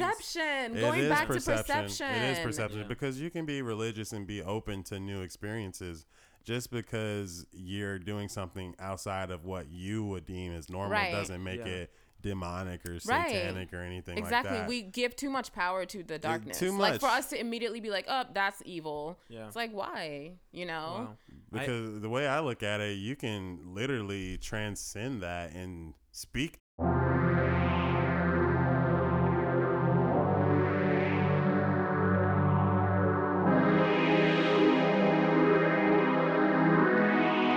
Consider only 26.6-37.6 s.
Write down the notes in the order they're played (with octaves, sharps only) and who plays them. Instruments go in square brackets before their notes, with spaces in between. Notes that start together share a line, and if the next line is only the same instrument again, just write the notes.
[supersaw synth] E2 C3 F3
G2 D3 F#3
E3 G3 C4 D#4 G#4
E3 G#3 B3 D#4 F#4